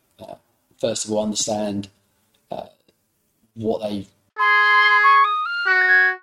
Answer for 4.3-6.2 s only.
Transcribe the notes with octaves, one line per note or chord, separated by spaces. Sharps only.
G#4 C6
C#6
D#6
F6
F#4 F#6
A#6
G#6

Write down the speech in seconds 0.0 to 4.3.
uh, first of all understand uh, what they